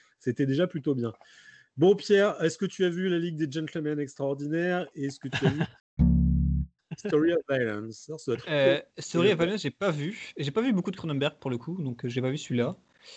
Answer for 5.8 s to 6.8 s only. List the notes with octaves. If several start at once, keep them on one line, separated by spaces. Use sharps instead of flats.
C#2 F3 A#3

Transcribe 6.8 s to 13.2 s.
Story of Violence? Story of Violence, j'ai pas vu. J'ai pas vu beaucoup de Cronenberg pour le coup, donc j'ai pas vu celui-là.